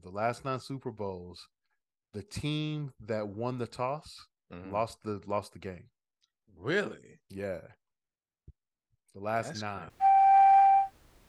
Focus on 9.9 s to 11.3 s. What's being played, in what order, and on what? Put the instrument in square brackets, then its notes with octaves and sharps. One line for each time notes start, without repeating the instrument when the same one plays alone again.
[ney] G5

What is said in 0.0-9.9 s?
The last nine Super Bowls, the team that won the toss Mhm. lost the lost the game. Really? Yeah. The last That's nine.